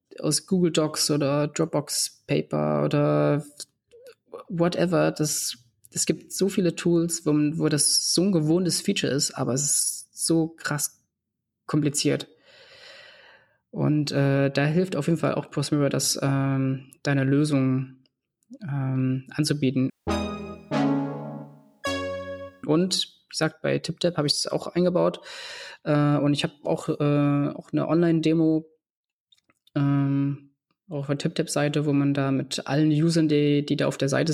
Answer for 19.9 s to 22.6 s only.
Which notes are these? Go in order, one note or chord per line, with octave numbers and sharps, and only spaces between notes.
E2 G3 G#3 D#6
D3 G#3 A3 B3 C#4
F#2 C#5 G#6